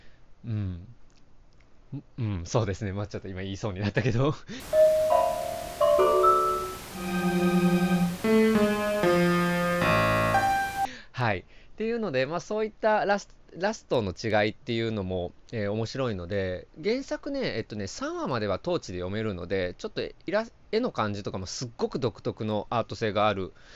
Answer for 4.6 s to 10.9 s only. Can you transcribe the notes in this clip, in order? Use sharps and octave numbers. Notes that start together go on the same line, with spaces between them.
D#5
C#5 E5 F5 A5 B5
D5 E5 C6 C#6
F#4 A4 C5 A#5 D6
E6
F3 F#3 G5 D#6
A3
G#3
F3
A1
G5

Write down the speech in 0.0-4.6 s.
うん。うん、そうですね。まあちょっと今言いそうになったけど